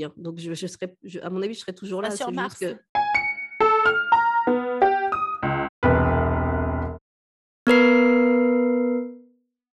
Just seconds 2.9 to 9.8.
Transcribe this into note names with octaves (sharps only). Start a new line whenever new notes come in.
G#5
C#7
A4
F6
A#5
B3
G4
D#6
C#2
E1 C2 B4
B3 A#4 B4 C7